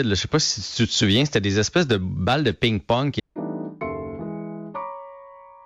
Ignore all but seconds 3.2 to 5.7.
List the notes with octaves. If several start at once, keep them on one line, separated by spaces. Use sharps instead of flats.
E3 G3 A3 B3 D4 D#4
F#1 D#2 A4 E5 C6 C#7
E3 G#3
C#5 A#5 B5 C#6 D6